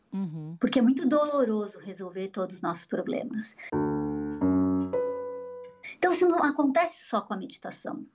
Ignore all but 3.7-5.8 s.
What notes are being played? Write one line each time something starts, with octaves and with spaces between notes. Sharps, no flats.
D2
F#2
B4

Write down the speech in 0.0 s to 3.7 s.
Uhum. Porque é muito doloroso resolver todos os nossos problemas.